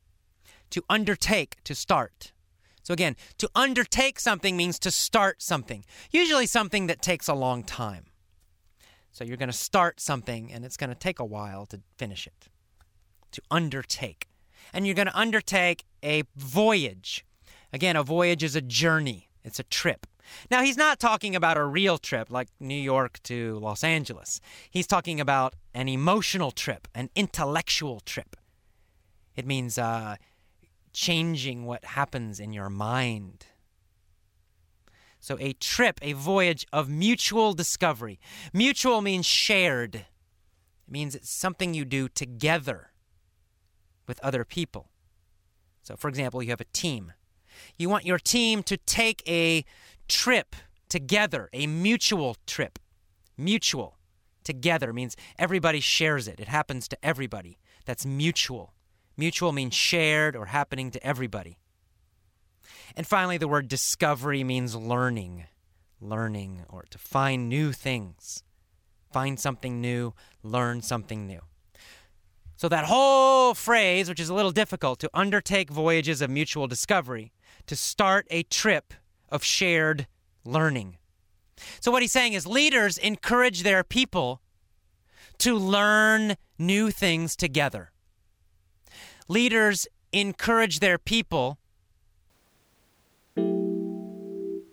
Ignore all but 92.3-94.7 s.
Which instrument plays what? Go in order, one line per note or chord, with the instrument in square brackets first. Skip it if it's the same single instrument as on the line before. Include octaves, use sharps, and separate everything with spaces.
[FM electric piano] F#3 A3 E4 G4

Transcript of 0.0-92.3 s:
to undertake, to start. So again, to undertake something means to start something, usually something that takes a long time. So you're going to start something and it's going to take a while to finish it, to undertake. And you're going to undertake a voyage. Again, a voyage is a journey, it's a trip. Now, he's not talking about a real trip like New York to Los Angeles. He's talking about an emotional trip, an intellectual trip. It means uh, changing what happens in your mind. So, a trip, a voyage of mutual discovery. Mutual means shared, it means it's something you do together with other people. So, for example, you have a team. You want your team to take a trip together, a mutual trip. Mutual. Together means everybody shares it. It happens to everybody. That's mutual. Mutual means shared or happening to everybody. And finally, the word discovery means learning. Learning or to find new things. Find something new, learn something new. So, that whole phrase, which is a little difficult, to undertake voyages of mutual discovery, to start a trip of shared learning. So, what he's saying is leaders encourage their people to learn new things together. Leaders encourage their people